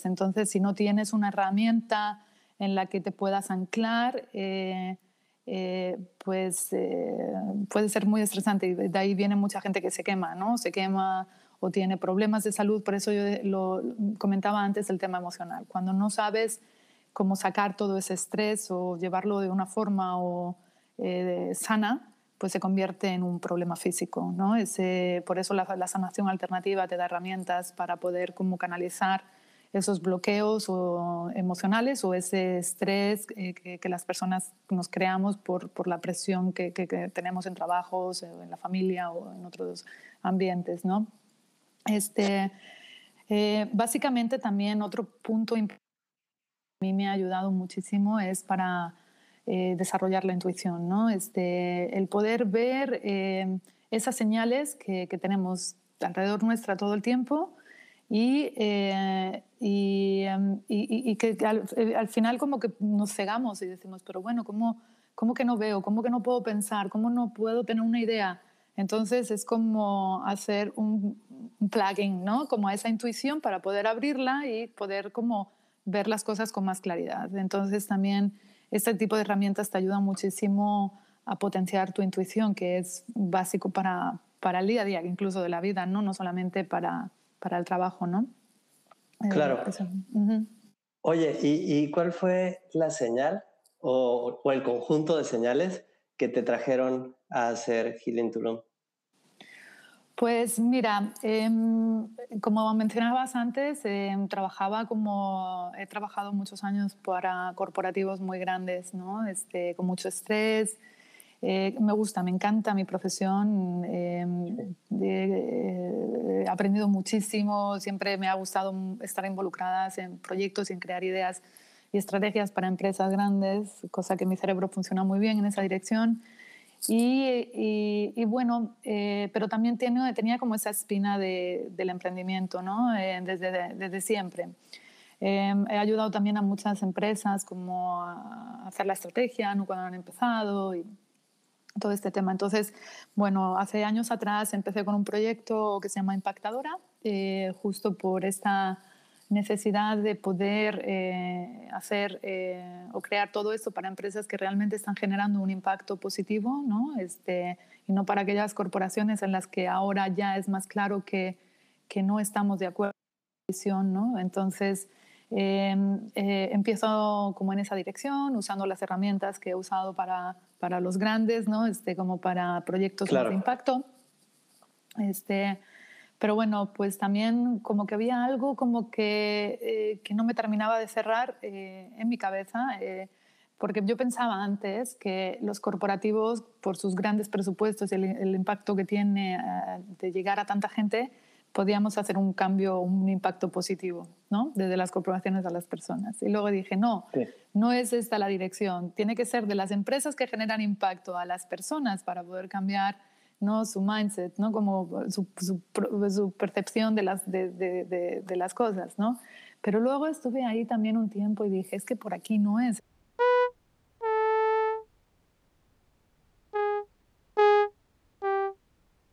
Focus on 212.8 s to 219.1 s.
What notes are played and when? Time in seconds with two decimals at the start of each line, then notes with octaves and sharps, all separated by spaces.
213.19 B4
214.03 A4
216.54 G#4
217.37 G#4
218.22 G4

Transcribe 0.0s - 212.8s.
Entonces, si no tienes una herramienta en la que te puedas anclar, eh, eh, pues eh, puede ser muy estresante y de ahí viene mucha gente que se quema, ¿no? Se quema o tiene problemas de salud, por eso yo lo comentaba antes el tema emocional. Cuando no sabes cómo sacar todo ese estrés o llevarlo de una forma o, sana, pues se convierte en un problema físico, ¿no? Ese, por eso la, la sanación alternativa te da herramientas para poder como canalizar esos bloqueos o emocionales o ese estrés eh, que, las personas nos creamos por, por la presión que, que, tenemos en trabajos, eh, en la familia o en otros ambientes, ¿no? Este, eh, básicamente también otro punto importante que a mí me ha ayudado muchísimo es para desarrollar la intuición, ¿no? Este, el poder ver esas señales que, tenemos alrededor nuestra todo el tiempo y, eh, em, y, y, que eh, al, final como que nos cegamos y decimos, pero bueno, ¿cómo, ¿cómo que no veo? ¿Cómo que no puedo pensar? ¿Cómo no puedo tener una idea? Entonces es como hacer un, plugin, ¿no? Como a esa intuición para poder abrirla y poder como ver las cosas con más claridad. Entonces también este tipo de herramientas te ayudan muchísimo a potenciar tu intuición, que es básico para, para el día a día, incluso de la vida, ¿no? No solamente para para el trabajo, ¿no? Eh, claro. Oye, ¿y, cuál fue la señal o, el conjunto de señales que te trajeron a hacer Healing Tulum? Pues mira, em, como mencionabas antes, em, trabajaba como he trabajado muchos años para corporativos muy grandes, ¿no? Este, con mucho estrés, eh, me gusta, me encanta mi profesión, em, he aprendido muchísimo, siempre me ha gustado estar involucrada en proyectos y en crear ideas y estrategias para empresas grandes, cosa que mi cerebro funciona muy bien en esa dirección. Y, bueno, eh, pero también tenía como esa espina del emprendimiento, ¿no? Eh, desde, desde siempre. Em, he ayudado también a muchas empresas como a hacer la estrategia, ¿no? cuando han empezado. Todo este tema. Entonces, bueno, hace años atrás empecé con un proyecto que se llama Impactadora, eh, justo por esta necesidad de poder eh, hacer eh, o crear todo esto para empresas que realmente están generando un impacto positivo, ¿no? Este, y no para aquellas corporaciones en las que ahora ya es más claro que, que no estamos de acuerdo con la visión, ¿no? Entonces, em, empiezo como en esa dirección, usando las herramientas que he usado para para los grandes, ¿no? Este, como para proyectos de impacto. Este, pero bueno, pues también como que había algo como que, eh, que no me terminaba de cerrar eh, en mi cabeza, eh, porque yo pensaba antes que los corporativos, por sus grandes presupuestos y el impacto que tiene de llegar a tanta gente, podíamos hacer un cambio, un impacto positivo, ¿no? Desde las corporaciones a las personas. Y luego dije, no, no es esta la dirección. Tiene que ser de las empresas que generan impacto a las personas para poder cambiar ¿no? Su mindset, ¿no? Como su, su, percepción de las, de, de, de, las cosas, ¿no? Pero luego estuve ahí también un tiempo y dije, es que por aquí no es